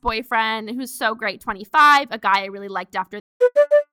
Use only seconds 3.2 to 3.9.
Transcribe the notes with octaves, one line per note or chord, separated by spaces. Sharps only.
B4
D5
D5